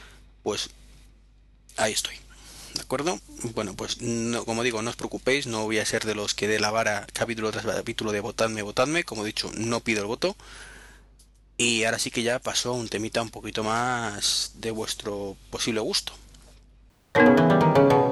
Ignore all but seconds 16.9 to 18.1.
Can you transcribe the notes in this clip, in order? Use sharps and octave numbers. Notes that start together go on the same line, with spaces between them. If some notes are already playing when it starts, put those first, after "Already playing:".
B2 B3 D#4 A#4 C#5
C#3
E3
G3
D#3
C#3
B2